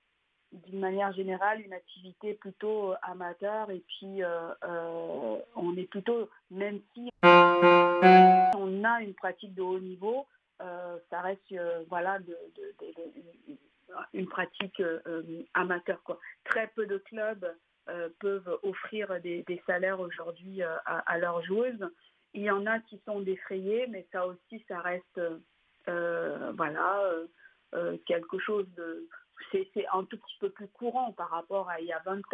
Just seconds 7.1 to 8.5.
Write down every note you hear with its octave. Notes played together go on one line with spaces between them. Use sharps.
F3
F3
F#3